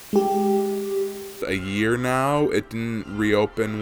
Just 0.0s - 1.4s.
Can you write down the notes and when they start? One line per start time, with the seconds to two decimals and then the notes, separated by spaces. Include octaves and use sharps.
0.13 G#3 G4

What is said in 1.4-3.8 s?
a year now. It didn't reopen